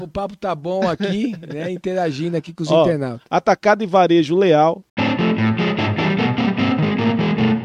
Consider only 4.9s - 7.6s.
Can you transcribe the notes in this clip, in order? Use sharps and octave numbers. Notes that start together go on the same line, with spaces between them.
A2 C4 D4
F3 A3
A2
F3 G#3
G#2 D4 E4
E3 G3 D4 E4
B2 A3 B3
G3 A#3 C4
G#2 A#3 C4
D#3 G#3
A2 A#3
E3 G#3
B2 A3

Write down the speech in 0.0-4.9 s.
o papo tá bom aqui, né? Interagindo aqui com os Ó, internautas. Atacado e varejo leal.